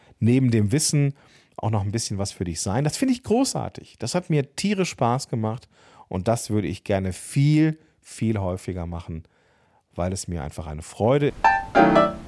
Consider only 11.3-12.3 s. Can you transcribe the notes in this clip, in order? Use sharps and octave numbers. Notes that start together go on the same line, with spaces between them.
G5 A5
D#3 F#3 A3 C#4 E4 F5 G5
D5 E5